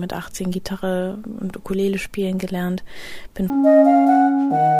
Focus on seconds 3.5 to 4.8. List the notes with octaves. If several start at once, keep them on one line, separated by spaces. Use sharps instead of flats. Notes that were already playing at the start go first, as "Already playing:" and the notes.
Already playing: C#4
D#5
F5
F#5
D#3 F#5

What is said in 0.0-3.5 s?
Mit 18 Gitarre und Ukulele spielen gelernt. Bin